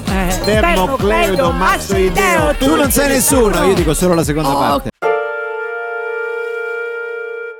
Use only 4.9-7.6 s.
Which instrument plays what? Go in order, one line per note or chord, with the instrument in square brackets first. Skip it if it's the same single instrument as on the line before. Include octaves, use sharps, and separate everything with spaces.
[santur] A4 D5 F5 [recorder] A#4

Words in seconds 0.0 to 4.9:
Eh, Sternocleidomastoideo. Tu non sei nessuno, io dico solo la seconda parte.